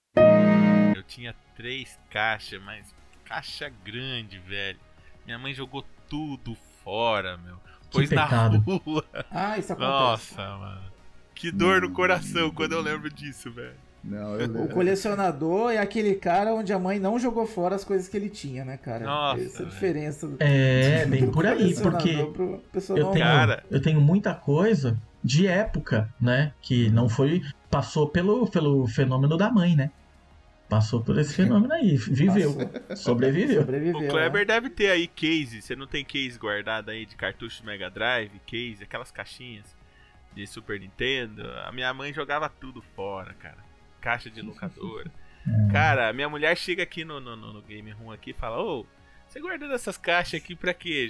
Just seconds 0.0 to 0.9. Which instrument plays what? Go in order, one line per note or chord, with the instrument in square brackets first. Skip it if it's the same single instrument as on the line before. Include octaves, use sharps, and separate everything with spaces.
[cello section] A#2 F3 G#3 D#4 [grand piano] D#5